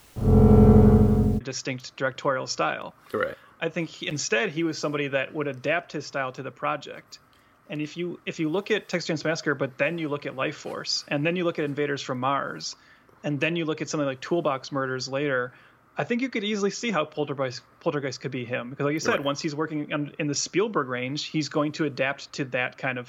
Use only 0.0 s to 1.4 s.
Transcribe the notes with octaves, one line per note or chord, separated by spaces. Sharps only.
F1 G#2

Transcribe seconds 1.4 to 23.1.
distinct directorial style. Right. I think he, instead he was somebody that would adapt his style to the project. And if you if you look at Texas Chainsaw Massacre, but then you look at Life Force, and then you look at Invaders from Mars, and then you look at something like Toolbox Murders later, I think you could easily see how Poltergeist Poltergeist could be him because, like you said, right. once he's working in the Spielberg range, he's going to adapt to that kind of